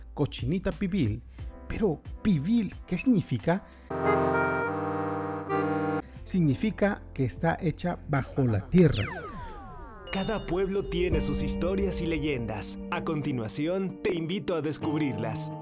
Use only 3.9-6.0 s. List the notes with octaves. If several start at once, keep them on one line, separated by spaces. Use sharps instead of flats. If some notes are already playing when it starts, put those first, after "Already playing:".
Already playing: F2 C3 D#3
G#4
A#4
G2 D#3
G2 D#3 G4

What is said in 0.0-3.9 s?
cochinita pibil. Pero, pibil, ¿qué significa?